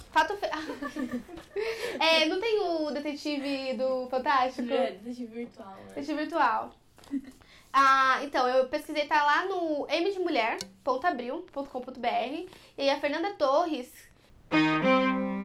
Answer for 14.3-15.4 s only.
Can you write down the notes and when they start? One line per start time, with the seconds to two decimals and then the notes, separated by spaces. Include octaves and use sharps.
14.52 D#3 D#4
14.82 G3 C4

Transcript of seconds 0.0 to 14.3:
Fato fe... é, não tem o detetive do Fantástico? É, detetive virtual, né? Detetive virtual. Ah, então, eu pesquisei, tá lá no mdemulher.abril.com.br e a Fernanda Torres,